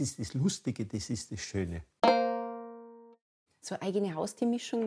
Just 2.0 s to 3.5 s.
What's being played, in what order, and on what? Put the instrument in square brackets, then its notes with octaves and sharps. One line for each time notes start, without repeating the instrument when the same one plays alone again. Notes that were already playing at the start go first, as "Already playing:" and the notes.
[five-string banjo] A#3 C5